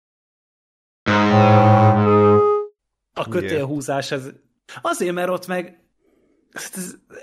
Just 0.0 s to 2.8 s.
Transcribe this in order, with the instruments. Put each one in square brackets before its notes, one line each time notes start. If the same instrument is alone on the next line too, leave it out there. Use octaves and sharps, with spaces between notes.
[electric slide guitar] G#2
[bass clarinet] A2
G#4